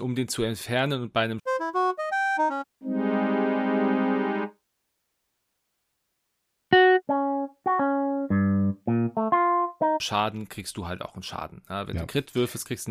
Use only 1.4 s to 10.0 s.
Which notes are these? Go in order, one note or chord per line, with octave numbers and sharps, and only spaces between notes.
C5
E4
F#4
D#5
G5
D#4
C#4
G3 G#3 C4 D#4
F#4
C#4
F#4
C#4
G2
A#2
A3
F4
D#4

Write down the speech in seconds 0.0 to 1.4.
um den zu entfernen und bei einem